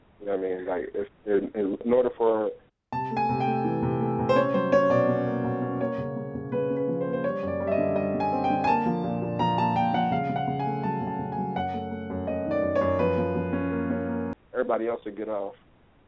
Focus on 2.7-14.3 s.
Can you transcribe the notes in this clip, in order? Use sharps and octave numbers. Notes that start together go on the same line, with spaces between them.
C3 A5
A3
G#5
C3
G5
A3
E3
C3
A3
C3
C5
C#4 C#5
F#3 C5
C#4 C#5
B2 D5
C#4
A#3
B2
C#4
A#3 C#5
C#3
C#3
C#3
C#3 B4
C#4
B4
F3
C5
A#3
C5
G3 C#5
F#2 D5
G3
E5
D#5
D3
G3 D#5
D3
G#5
C4
G5
D3
G#5
A#3 A5
F3
A#2
A#2
F3 A#5
A#2 A5
A#2 G5
F3 F#5
C#3 F5
C#3
F#5
C#3
G#5
A3
F#3 A5
C#3
A5
C#3
G#5
F#3
F#2 F#5
A3
A3
F#2
F#2 D#5
D#3
D5
F#2
C#5
F#2
F3 B4
F3
F3
C#4
A#3
C#4
A#3